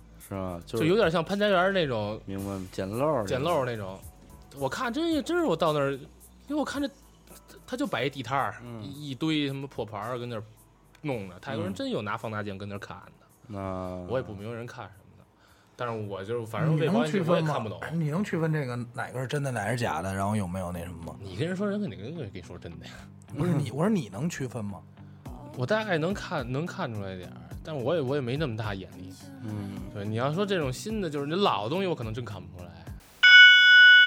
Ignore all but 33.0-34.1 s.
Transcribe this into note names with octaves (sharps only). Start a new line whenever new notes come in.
F#6 C#7 F#7